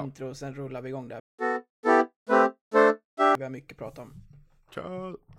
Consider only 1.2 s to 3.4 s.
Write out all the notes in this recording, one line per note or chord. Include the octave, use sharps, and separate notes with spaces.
B3 F#4 A4
B3 E4 G4 A4
A3 C4 G4 B4
A3 D4 A4 C5
D4 G4 E5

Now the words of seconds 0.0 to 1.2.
intro och sen rullar vi igång där.